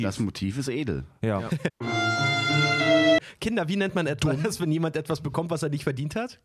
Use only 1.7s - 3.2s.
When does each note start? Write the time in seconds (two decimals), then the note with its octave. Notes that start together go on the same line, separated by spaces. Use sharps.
1.80 A#2
1.86 A2 F5
2.18 C#3
2.49 D3
2.79 D#3 E5